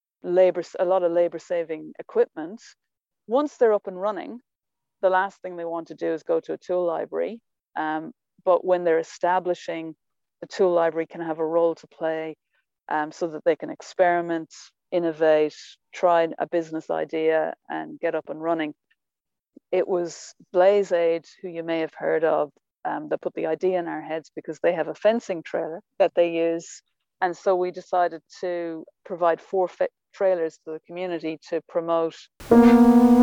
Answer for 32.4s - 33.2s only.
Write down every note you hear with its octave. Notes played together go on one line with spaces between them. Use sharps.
A#3 B3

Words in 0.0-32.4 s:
labor a lot of labor saving equipment. Once they're up and running the last thing they want to do is go to a tool library um, but when they're establishing the tool library can have a role to play um, so that they can experiment innovate, try a business idea, and get up and running. It was BlazeAid, who you may have heard of, um, that put the idea in our heads because they have a fencing trailer that they use. And so we decided to provide four trailers to the community to promote